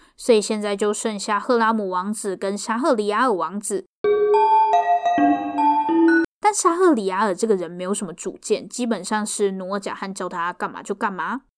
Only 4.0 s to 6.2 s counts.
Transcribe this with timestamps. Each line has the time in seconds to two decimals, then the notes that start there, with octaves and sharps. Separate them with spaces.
4.04 G#4
4.34 A5
4.73 F5
5.06 F5
5.18 D4
5.58 A5
5.89 E4
6.08 F#6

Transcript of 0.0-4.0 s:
所以现在就剩下赫拉姆王子跟沙赫里亚尔王子。